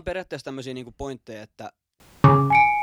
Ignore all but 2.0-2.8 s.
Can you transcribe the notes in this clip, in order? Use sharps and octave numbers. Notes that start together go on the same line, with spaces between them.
C#3 D6
G#5 C#7 D7